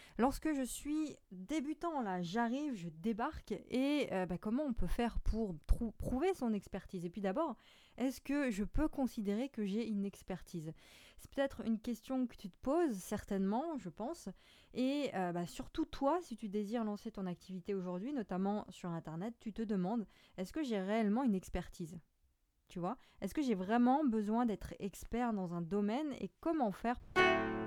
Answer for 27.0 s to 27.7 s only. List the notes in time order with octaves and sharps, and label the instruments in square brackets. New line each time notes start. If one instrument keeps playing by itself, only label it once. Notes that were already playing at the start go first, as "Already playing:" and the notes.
[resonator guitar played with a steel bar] A2 F#3 A3 C4 [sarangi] F#4